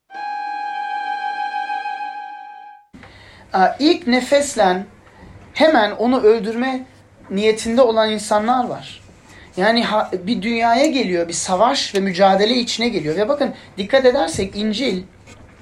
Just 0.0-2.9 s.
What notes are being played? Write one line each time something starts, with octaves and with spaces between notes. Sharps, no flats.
G5 G#5